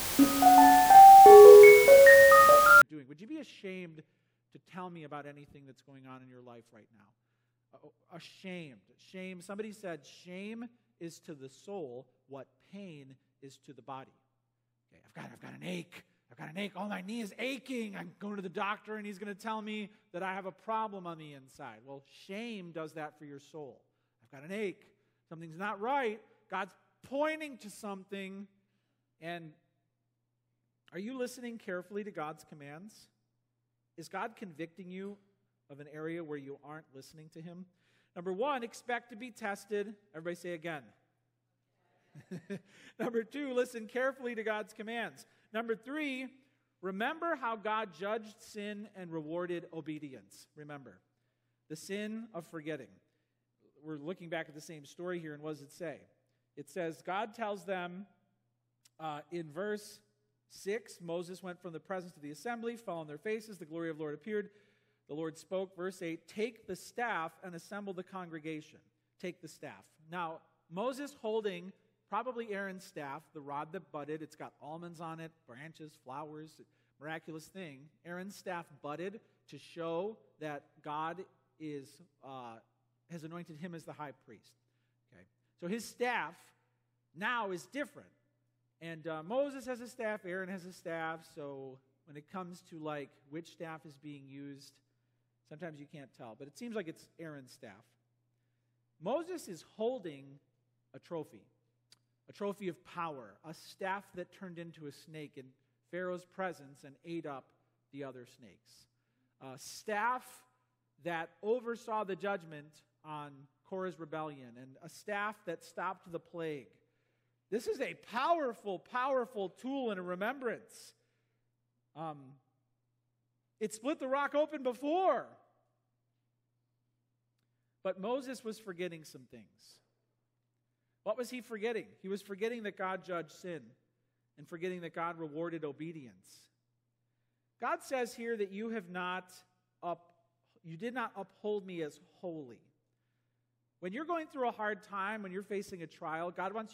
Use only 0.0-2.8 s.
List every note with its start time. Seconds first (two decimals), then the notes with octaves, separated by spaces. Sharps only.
0.19 C#4
0.42 F#5
0.58 A5
0.90 G5
1.26 G#4
1.45 B4
1.63 C#7
1.88 C#5
2.06 A#6
2.32 D#6
2.49 D5
2.66 F6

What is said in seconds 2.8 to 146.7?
doing? Would you be ashamed to tell me about anything that's going on in your life right now? Uh, ashamed. Shame. Somebody said shame is to the soul what pain is to the body. I've got, I've got an ache. I've got an ache. Oh, my knee is aching. I'm going to the doctor and he's going to tell me that I have a problem on the inside. Well, shame does that for your soul. I've got an ache. Something's not right. God's pointing to something. And are you listening carefully to God's commands? Is God convicting you of an area where you aren't listening to Him? Number one, expect to be tested. Everybody say again. Number two, listen carefully to God's commands. Number three, remember how God judged sin and rewarded obedience. Remember the sin of forgetting. We're looking back at the same story here, and what does it say? It says, God tells them uh, in verse 6 Moses went from the presence of the assembly, fell on their faces, the glory of the Lord appeared. The Lord spoke, verse 8, take the staff and assemble the congregation. Take the staff. Now, Moses holding probably Aaron's staff, the rod that budded. It's got almonds on it, branches, flowers, miraculous thing. Aaron's staff budded to show that God is, uh, has anointed him as the high priest. Okay, so his staff now is different. And uh, Moses has a staff, Aaron has a staff. So when it comes to like which staff is being used, sometimes you can't tell. But it seems like it's Aaron's staff. Moses is holding a trophy a trophy of power, a staff that turned into a snake in Pharaoh's presence and ate up the other snakes, a staff that oversaw the judgment on Korah's rebellion, and a staff that stopped the plague. This is a powerful, powerful tool and a remembrance. Um, it split the rock open before. But Moses was forgetting some things. What was he forgetting? He was forgetting that God judged sin and forgetting that God rewarded obedience. God says here that you have not up you did not uphold me as holy. When you're going through a hard time, when you're facing a trial, God wants